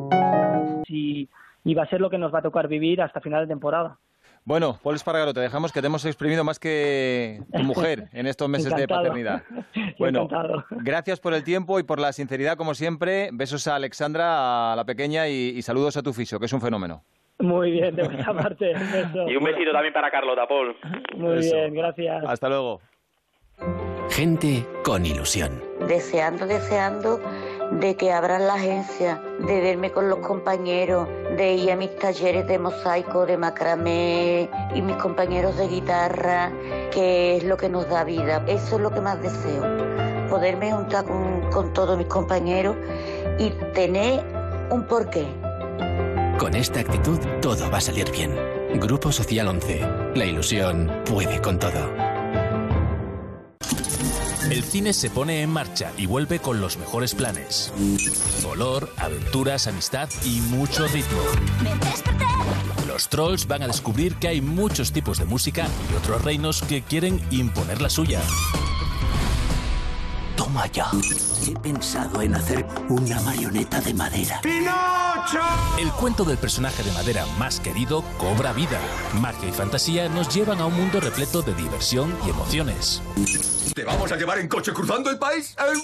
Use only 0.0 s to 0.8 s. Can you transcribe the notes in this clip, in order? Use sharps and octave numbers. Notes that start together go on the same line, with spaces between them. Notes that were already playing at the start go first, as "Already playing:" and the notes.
Already playing: C#3
F#3 F#5
G#5
D#3 D#5
F#5
D#3 F#5